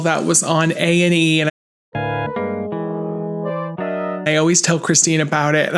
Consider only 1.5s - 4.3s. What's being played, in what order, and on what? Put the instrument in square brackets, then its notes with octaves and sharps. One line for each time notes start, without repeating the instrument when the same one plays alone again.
[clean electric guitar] D2 [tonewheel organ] A2 F5 G#5 [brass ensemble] A#4 B4
[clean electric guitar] G2 A#3 [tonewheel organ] G#3
[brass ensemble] F#2 A2 D#3 [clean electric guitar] E3
[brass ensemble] C5 D5
[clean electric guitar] F#3 D4 [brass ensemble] A#4 D#5 E5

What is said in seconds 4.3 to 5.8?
I always tell Christine about it. and